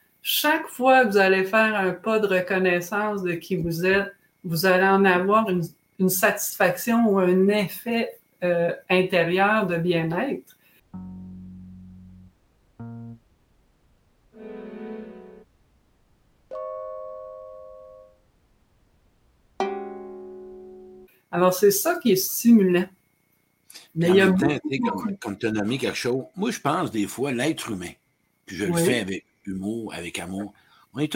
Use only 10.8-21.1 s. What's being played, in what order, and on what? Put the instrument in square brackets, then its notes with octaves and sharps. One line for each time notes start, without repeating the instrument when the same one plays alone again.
[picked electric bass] F#1 F#3
A#2
[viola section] F#3 G#3 A3 B3
[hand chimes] C5 D#5 C#6
[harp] G#3 C#4 F#4 [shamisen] G4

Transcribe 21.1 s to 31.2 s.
Alors, c'est ça qui est stimulant. Mais il y a comme, comme tu as nommé quelque chose, moi, je pense des fois, l'être humain, puis je le fais avec humour, avec amour, on est